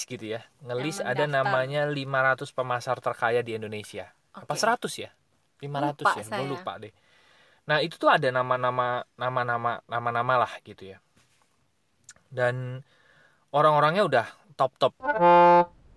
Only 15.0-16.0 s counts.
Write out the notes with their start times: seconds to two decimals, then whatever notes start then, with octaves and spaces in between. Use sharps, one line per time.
15.01 C4
15.06 D4
15.12 A3
15.18 F3